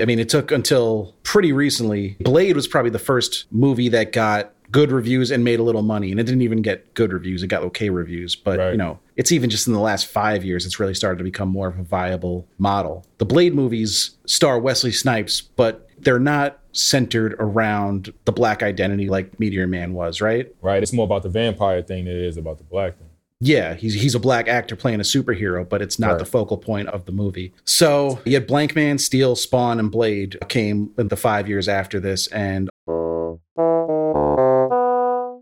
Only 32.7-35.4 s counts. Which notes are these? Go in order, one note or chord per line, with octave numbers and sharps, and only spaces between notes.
E2
E3
D#3
D2
C3
B3